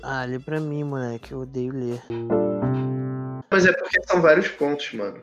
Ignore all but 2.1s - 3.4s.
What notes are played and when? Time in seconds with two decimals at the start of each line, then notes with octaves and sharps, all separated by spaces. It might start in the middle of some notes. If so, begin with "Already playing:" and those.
Already playing: A#2
2.30 G3 D4 F4 A4
2.62 C3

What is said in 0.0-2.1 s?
Ah, lê pra mim, moleque. Eu odeio ler.